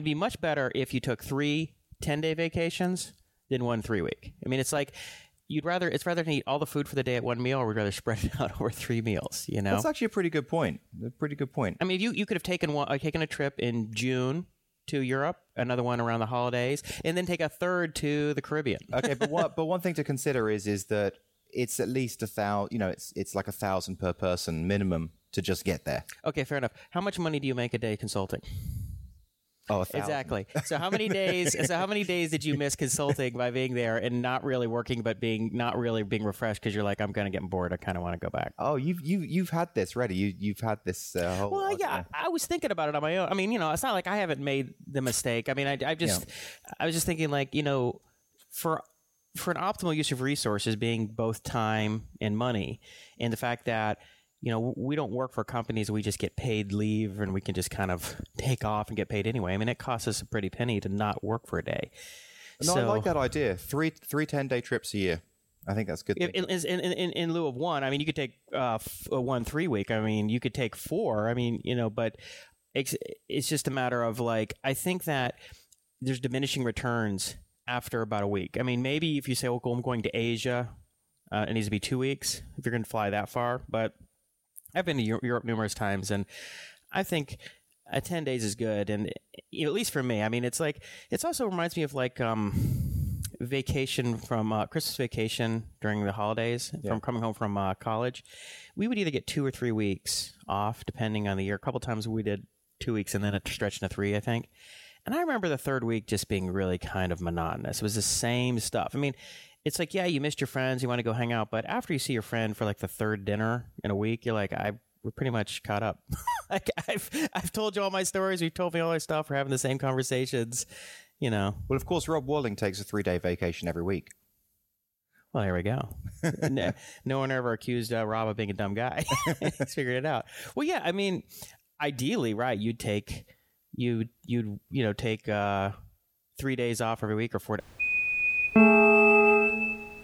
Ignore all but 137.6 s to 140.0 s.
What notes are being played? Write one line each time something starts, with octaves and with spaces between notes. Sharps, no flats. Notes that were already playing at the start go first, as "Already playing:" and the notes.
D#7
A3 G#4 E7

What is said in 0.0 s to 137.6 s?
it'd be much better if you took three 10 day vacations than one three week. I mean, it's like you'd rather it's rather than eat all the food for the day at one meal, or we'd rather spread it out over three meals. You know, That's actually a pretty good point. A pretty good point. I mean, you you could have taken one, uh, taken a trip in June to Europe, another one around the holidays, and then take a third to the Caribbean. okay, but one, but one thing to consider is is that it's at least a thousand. You know, it's it's like a thousand per person minimum to just get there. Okay, fair enough. How much money do you make a day consulting? Oh. Exactly. So how many days? so how many days did you miss consulting by being there and not really working, but being not really being refreshed because you're like, I'm going to get bored. I kind of want to go back. Oh, you've you you've had this ready. You you've had this uh, whole. Well, yeah, I, I was thinking about it on my own. I mean, you know, it's not like I haven't made the mistake. I mean, I, I just, I was just thinking, like, you know, for for an optimal use of resources being both time and money, and the fact that you know we don't work for companies we just get paid leave and we can just kind of take off and get paid anyway. I mean, it costs us a pretty penny to not work for a day. No, I like that idea. Three three ten day trips a year. I think that's good. in, in, in, in, in lieu of one, I mean, you could take uh, f- uh, one three week. I mean, you could take four. I mean, you know, but it's, it's just a matter of like, I think that there's diminishing returns after about a week. I mean, maybe if you say, well, I'm going to Asia, uh, it needs to be two weeks if you're going to fly that far. But I've been to Europe numerous times, and I think uh, ten days is good. And you know, at least for me, I mean, it's like it's also reminds me of like um, vacation from uh, Christmas vacation during the holidays from coming home from uh, college. We would either get two or three weeks off, depending on the year. A couple times we did two weeks and then a stretch into three, I think. And I remember the third week just being really kind of monotonous. It was the same stuff. I mean, it's like, yeah, you missed your friends, you want to go hang out, but after you see your friend for like the third dinner in a week, you're like, I we're pretty much caught up. like I've I've told you all my stories, you've told me all our stuff, we're having the same conversations, you know. well, of course, Rob Walling takes a three day vacation every week. Well, here we go. no, no one ever accused uh, Rob of being a dumb guy. He's figured it out. Well, yeah, I mean, ideally, right? You'd take you you'd you know take uh, three days off every week or four.